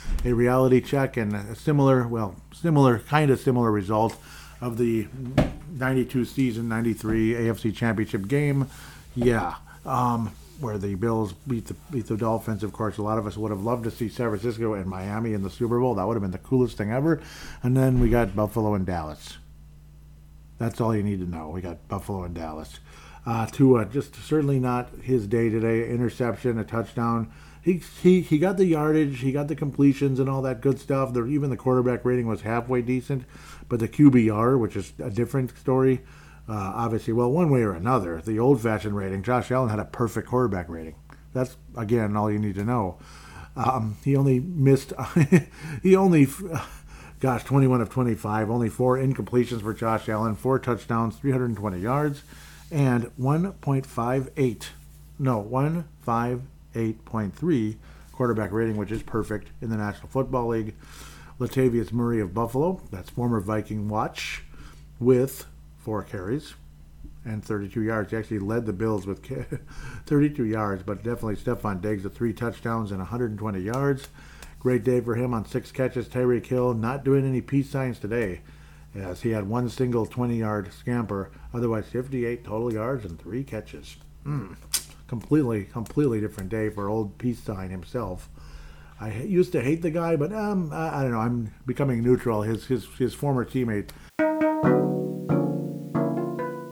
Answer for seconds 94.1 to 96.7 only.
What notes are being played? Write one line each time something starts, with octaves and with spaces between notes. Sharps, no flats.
D#4
D#4
D3 F#3 B3
D3 F3 A#3 C#4
D3 F3 A#3 C#4 E4
F4
B4